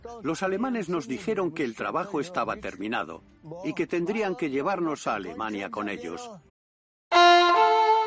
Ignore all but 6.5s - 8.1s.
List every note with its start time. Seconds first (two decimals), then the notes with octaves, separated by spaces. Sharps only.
7.12 F4
7.56 A4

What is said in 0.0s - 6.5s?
los alemanes nos dijeron que el trabajo estaba terminado y que tendrían que llevarnos a Alemania con ellos.